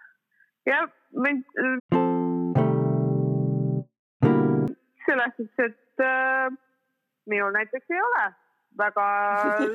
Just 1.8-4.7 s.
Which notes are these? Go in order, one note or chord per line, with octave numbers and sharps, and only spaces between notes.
F3 C4 A4
C3 D#3 G3 A3
B2 D3 G3 A#3 E4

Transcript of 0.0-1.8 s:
ja mind